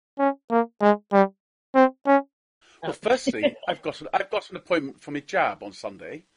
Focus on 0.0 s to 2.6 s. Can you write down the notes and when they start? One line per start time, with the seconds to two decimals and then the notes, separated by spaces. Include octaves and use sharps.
0.19 C#4
0.51 A#3
0.82 G#3
1.12 G3
1.75 C4
2.07 C#4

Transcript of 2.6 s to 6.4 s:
Well, firstly, I've got an, I've got an appointment for my jab on Sunday.